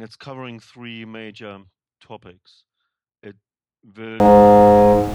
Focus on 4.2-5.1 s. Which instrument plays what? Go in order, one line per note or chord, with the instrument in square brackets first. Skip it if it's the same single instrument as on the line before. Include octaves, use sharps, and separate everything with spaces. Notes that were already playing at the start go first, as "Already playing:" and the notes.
Already playing: [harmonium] G#2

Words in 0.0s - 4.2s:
it's covering three major topics. It will